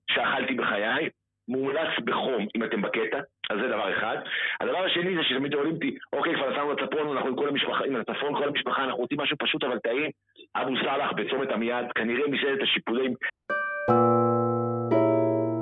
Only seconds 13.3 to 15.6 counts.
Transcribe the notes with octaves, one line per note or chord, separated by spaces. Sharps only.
D5 G6
A#2 B4 F#5 E6
E4 G4 G#4 A#4 C#5